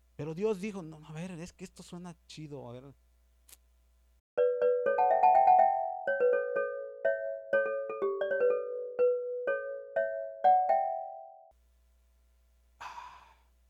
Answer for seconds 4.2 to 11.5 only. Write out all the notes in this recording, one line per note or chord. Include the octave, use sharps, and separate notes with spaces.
B4 D5
B4 D5
A4 C#5
F#5 A5
E5 G5
F#5 A5
E5 G5
F#5 A5
E5 G5
C#5
B4
A4 C#5
A4 C#5
C#5 E5
A4 C#5
A4
A4
G4
D5
C#5
B4
A4
B4
A4 C#5
C#5 E5
D5 F#5
E5 G5